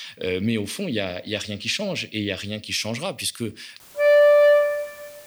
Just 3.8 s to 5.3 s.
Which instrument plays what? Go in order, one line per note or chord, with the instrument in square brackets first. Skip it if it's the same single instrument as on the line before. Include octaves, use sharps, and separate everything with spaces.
[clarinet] D5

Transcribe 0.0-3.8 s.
Euh, mais au fond, il n'y a, rien qui change et il n'y a rien qui changera puisque euh,